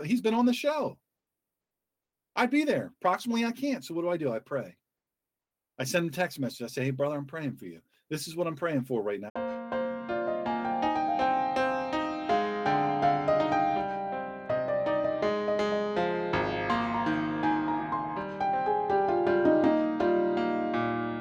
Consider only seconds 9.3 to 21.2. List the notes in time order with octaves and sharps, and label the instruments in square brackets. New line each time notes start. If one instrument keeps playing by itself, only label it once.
[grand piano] A#3 [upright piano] C5
[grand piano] A#3 [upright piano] C5
[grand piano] F4 [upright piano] D5
[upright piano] D#5
[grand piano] A#3 [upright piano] G#5
[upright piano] G5
[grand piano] D#4 [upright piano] G#5
[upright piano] G5
F5
[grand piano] C4 [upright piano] G5
[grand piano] C4
D#4
[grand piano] G#3 [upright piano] F5
[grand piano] D3 [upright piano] G5
[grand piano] D3 [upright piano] F5
[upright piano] D#5
[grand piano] D#4
[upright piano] G5
[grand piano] G3
C4
[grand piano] C3 [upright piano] D#5
[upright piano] D5
[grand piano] D#4 [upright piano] D5
[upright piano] D#5
[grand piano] G#3 [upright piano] D#5
[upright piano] D#5
[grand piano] G#3
[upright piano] D#5
[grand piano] F3 [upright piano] F5
[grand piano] G#1 [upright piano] A#5
[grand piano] A#3 [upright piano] C6
[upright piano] A#5
[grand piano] D#3
[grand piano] D#3 [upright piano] G#5
[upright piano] A#5
[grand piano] D#3
[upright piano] C6
[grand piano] G3
[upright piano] G5
[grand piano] C4
[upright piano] G#4
[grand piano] G3 [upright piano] G4
[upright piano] F4
[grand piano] G3 [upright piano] F4
[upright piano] D#4
[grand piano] A#3 [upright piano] D#4
[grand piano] G3 [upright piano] F4
[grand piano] A#3
A#2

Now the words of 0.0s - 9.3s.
He's been on the show. I'd be there. Approximately, I can't. So what do I do? I pray. I send a text message. I say, "Hey, brother, I'm praying for you. This is what I'm praying for right now.